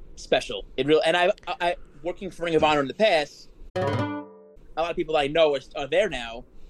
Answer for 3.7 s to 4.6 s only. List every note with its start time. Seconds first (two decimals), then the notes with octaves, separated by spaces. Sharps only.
3.76 F#3
3.81 C#3
3.87 D3
3.93 B2
3.99 D4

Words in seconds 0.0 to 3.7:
special. It really and I I working for Ring of Honor in the past,